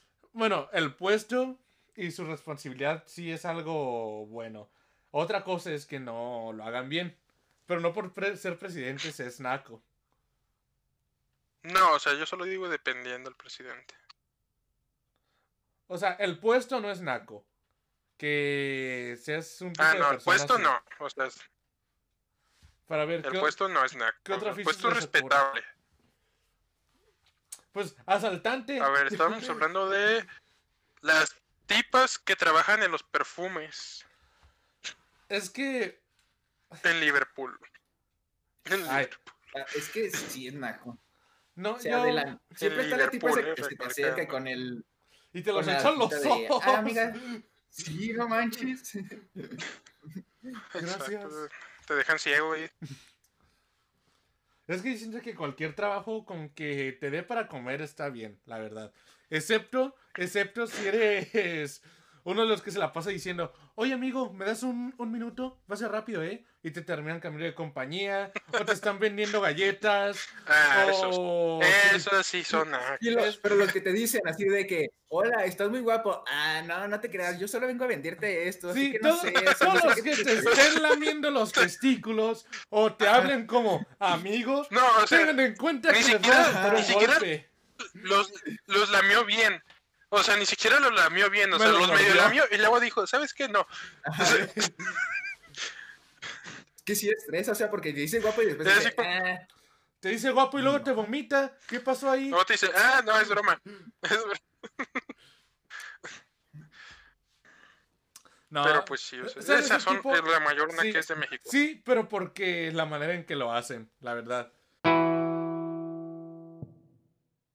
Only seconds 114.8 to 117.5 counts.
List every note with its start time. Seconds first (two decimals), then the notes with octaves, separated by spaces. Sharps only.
114.85 E3 E4 F#4 B4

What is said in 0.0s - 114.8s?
Bueno, el puesto y su responsabilidad sí es algo bueno. Otra cosa es que no lo hagan bien. Pero no por pre- ser presidente se es naco. No, o sea, yo solo digo dependiendo del presidente. O sea, el puesto no es naco. Que seas un tipo Ah, de no, el puesto así. no. O sea, Para ver, el ¿qué o- puesto no es naco. qué otro oficio puesto respetable. pues asaltante. A ver, estábamos hablando de las tipas que trabajan en los perfumes Es que. en Liverpool. En Ay. Liverpool. Ah, Es que sí es naco. No, O sea, yo- de la- Siempre está la tipa que se te acerca con el. Y te los echan los de, ojos. "Ah, amiga". Sí, no manches. Gracias. Exacto, Te dejan ciego ahí. Es que siento que cualquier trabajo con que te dé para comer está bien, la verdad. Excepto, excepto si eres uno de los que se la pasa diciendo, oye amigo, ¿me das un, un minuto? Va a ser rápido, ¿eh? Y te terminan cambiando de compañía, o te están vendiendo galletas, Ah, esos, o... esos sí son nacos. Y los- pero los que te dicen así de que, hola, estás muy guapo. Ah, no, no te creas, yo solo vengo a venderte esto. así Sí, que no todo- sé. todos no sé los que te- estén lamiendo los testículos o te hablen como amigos, No, o sea, tengan en cuenta ni que les siquiera- a dar siquiera- los, los lamió bien. O sea, ni siquiera los lamió bien. O Me sea, los los medio lamió y luego dijo, ¿sabes qué? No. Que sí estresa, o sea, porque te dice guapo y después Sí, dice, "Ah". Te dice guapo y luego te vomita. ¿Qué pasó ahí? Luego te dice, ah, no, es broma. Es broma. No, Pero pues sí, o sea, ¿sabes esas son tipo? es la mayor una Sí, que es de México. Sí, pero porque la manera en que lo hacen, la verdad.